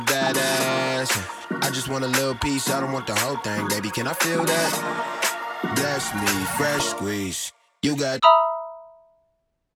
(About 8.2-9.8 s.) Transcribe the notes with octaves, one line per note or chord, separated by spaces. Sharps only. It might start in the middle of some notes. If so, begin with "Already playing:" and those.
E5 A#5 B5 D#6 E6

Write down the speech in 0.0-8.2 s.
badass. I just want a little piece, I don't want the whole thing, baby. Can I feel that? Bless me, fresh squeeze. You got